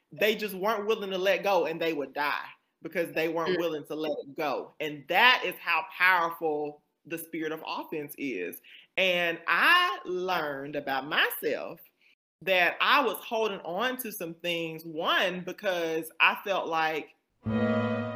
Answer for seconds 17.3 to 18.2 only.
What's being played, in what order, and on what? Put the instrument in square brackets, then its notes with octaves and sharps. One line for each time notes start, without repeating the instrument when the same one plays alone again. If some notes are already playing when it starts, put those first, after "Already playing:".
[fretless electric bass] A2 [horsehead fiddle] A#3 B4 [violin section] B3 C#5 D#5